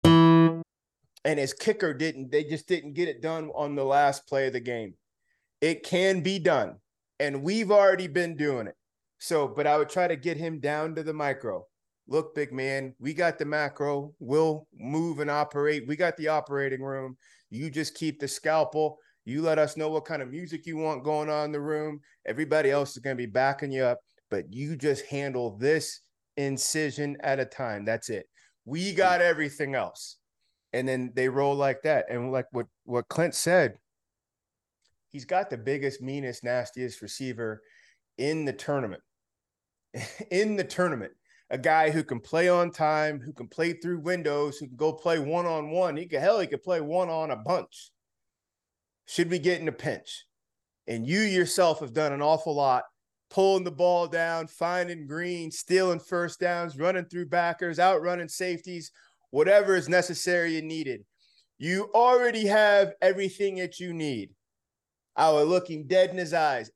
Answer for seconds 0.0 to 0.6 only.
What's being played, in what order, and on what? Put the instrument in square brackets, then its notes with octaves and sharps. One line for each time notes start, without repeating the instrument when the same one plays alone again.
[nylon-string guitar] E3